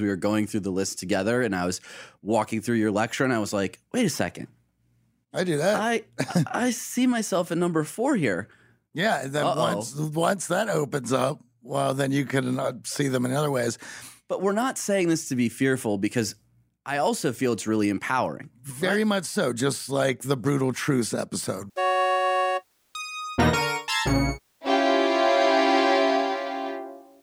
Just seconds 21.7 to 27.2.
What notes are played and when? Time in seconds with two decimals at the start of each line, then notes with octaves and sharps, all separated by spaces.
21.77 F#4 C#5
22.95 D#6
23.38 E2 B2 A#3 B3 D#4 A#6
23.53 D3 A#4 C#6 D#7
23.88 A5 A#5 C6 E6 G#6 A6
24.06 A#1 C#3 C#7
24.66 C#4 E4 F4 G4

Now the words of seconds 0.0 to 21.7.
We were going through the list together and I was walking through your lecture and I was like, wait a second. I do that. I I see myself at number four here. yeah. And then Uh-oh. once once that opens up, well, then you can uh, see them in other ways. But we're not saying this to be fearful because I also feel it's really empowering. Very much so, just like the brutal truce episode.